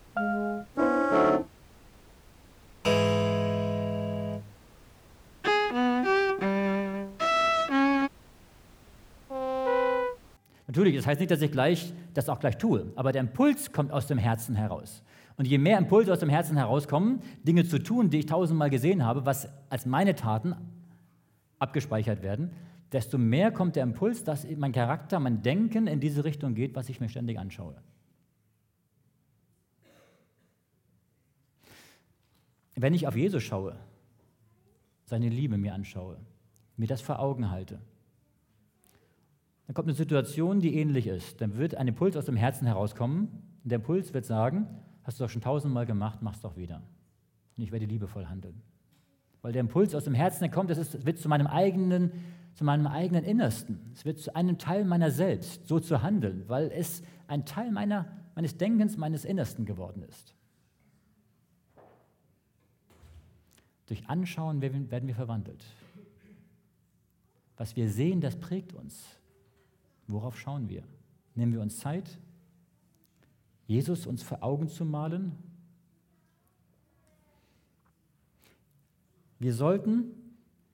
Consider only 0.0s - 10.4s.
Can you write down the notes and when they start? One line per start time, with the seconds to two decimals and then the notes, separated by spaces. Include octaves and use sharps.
0.17 G#3 F5 F6
0.77 B3 C#4 D4 E4 C5
1.11 D3 F#3 A3 C4 D#4
2.85 G#2 E3 G#3
5.45 G#4
5.73 B3
6.05 G4
6.41 G3
7.20 E5
7.71 C#4
9.32 C4
9.67 B4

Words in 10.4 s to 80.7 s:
Natürlich, das heißt nicht, dass ich gleich, das auch gleich tue, aber der Impuls kommt aus dem Herzen heraus. Und je mehr Impulse aus dem Herzen herauskommen, Dinge zu tun, die ich tausendmal gesehen habe, was als meine Taten abgespeichert werden, desto mehr kommt der Impuls, dass mein Charakter, mein Denken in diese Richtung geht, was ich mir ständig anschaue. Wenn ich auf Jesus schaue, seine Liebe mir anschaue, mir das vor Augen halte, dann kommt eine Situation, die ähnlich ist. Dann wird ein Impuls aus dem Herzen herauskommen und der Impuls wird sagen, hast du doch schon tausendmal gemacht, mach's doch wieder. Und ich werde liebevoll handeln. Weil der Impuls aus dem Herzen kommt, das ist, wird zu meinem eigenen zu meinem eigenen Innersten. Es wird zu einem Teil meiner selbst, so zu handeln, weil es ein Teil meiner, meines Denkens, meines Innersten geworden ist. Durch Anschauen werden wir verwandelt. Was wir sehen, das prägt uns. Worauf schauen wir? Nehmen wir uns Zeit, Jesus uns vor Augen zu malen? Wir sollten,